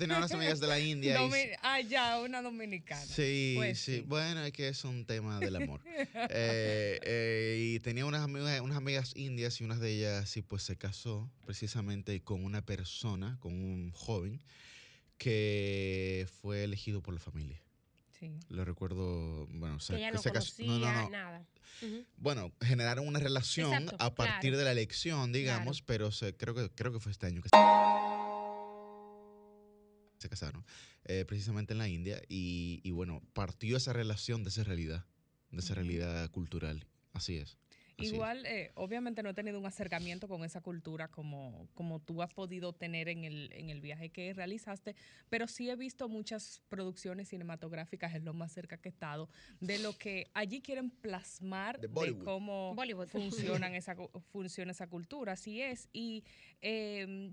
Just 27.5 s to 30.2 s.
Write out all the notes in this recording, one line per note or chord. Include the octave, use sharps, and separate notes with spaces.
G#3 A#5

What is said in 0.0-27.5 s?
tenía unas amigas de la India. allá, una dominicana. Sí, pues sí, Bueno, es que es un tema del amor. Eh, eh, y tenía unas amigas, unas amigas indias y una de ellas sí, pues se casó precisamente con una persona, con un joven que fue elegido por la familia. Sí. Lo recuerdo, bueno, se, no casó. No, nada. Bueno, generaron una relación a partir de la elección, digamos, pero se, creo, que, creo que fue este año que